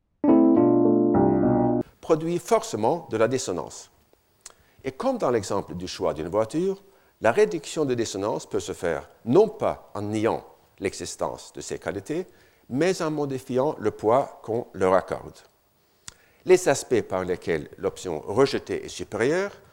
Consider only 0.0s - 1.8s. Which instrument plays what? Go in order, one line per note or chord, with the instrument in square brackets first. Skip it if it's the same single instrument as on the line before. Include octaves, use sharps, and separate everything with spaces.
[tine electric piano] D4
[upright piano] A3 [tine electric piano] C4 E4
[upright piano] B2 [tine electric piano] D4 F4
[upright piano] A3
C2
B2